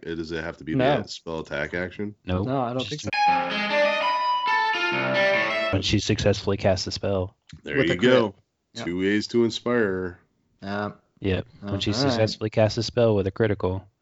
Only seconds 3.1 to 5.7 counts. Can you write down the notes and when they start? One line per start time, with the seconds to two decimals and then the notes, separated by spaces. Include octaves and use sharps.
3.14 G#5
3.28 F2
3.51 G#3
3.70 D4
3.85 D#5
4.02 B5
4.47 A4
4.75 F4
4.92 C2
5.14 G3
5.35 A2
5.50 E5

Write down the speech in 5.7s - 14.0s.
When she successfully casts a spell. There With you go. crit. Yeah. Two ways to inspire. Uh, Yep. When she Alright. successfully casts a spell with a critical.